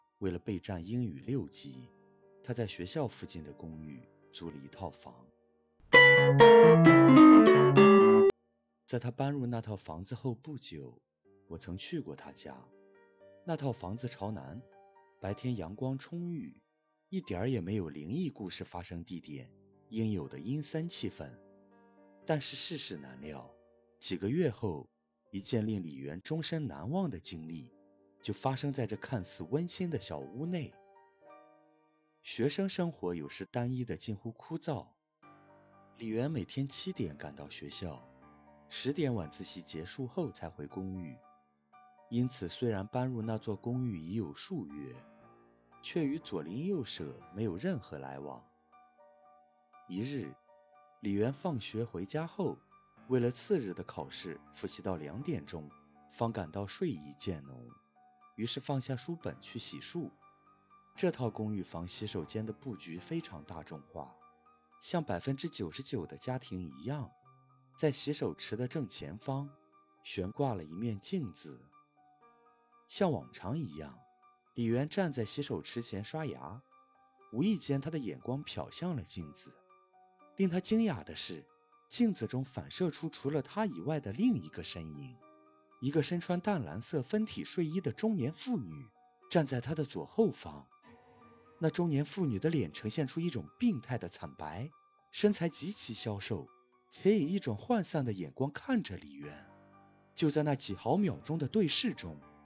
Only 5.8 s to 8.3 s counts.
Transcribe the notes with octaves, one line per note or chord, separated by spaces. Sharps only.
C#3 B4
C#3
A3 A#4
E3
C#3 E4
C4
D#4
A3
F#4
C#3
G#3 G4
A2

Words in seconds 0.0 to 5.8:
为了备战英语六级，他在学校附近的公寓。租了一套房，